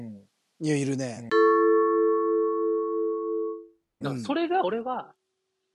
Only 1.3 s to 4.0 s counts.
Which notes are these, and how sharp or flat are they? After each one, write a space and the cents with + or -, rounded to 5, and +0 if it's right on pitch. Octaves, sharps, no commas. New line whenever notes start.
E4 +35 A4 -5 C#6 +0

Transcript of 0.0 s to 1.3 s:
うん。いや、いるね。